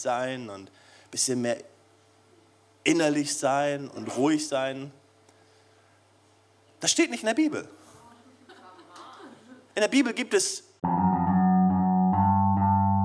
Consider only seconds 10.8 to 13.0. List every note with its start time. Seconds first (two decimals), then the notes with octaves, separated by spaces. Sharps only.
10.84 F2
10.98 F#2
11.13 F2
11.27 F#2
11.70 F#2
12.13 G2
12.57 G2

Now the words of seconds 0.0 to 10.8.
sein und ein bisschen mehr innerlich sein und ruhig sein. Das steht nicht in der Bibel. In der Bibel gibt es